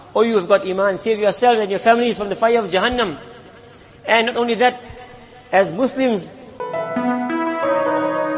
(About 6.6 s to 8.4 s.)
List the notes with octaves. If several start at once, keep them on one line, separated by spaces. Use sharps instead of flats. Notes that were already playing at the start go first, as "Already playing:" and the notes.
Already playing: A4 B4
E5
B3
E4
E4
D#4 C#5
B4
C#5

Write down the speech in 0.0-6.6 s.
Oh, you have got iman, save yourselves and your families from the fire of Jahannam. And not only that, as Muslims